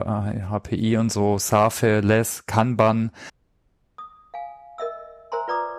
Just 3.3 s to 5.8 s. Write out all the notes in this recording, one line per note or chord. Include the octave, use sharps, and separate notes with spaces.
D#6
F5 G#5
A#4 D#5 E5 E6
A#4 C5 E5 G#5 A#5 C6
F4 B4 D5 A#5 D6 D#6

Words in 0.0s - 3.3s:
HPI und so, Safe, Less, Kanban,